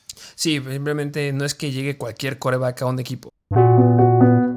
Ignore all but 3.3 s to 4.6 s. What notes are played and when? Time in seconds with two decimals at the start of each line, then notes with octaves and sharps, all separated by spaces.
3.51 G2
3.55 A#2 F#4
3.78 B3
3.98 F#4
4.21 B3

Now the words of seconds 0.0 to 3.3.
Sí, simplemente no es que llegue cualquier coreback a un equipo.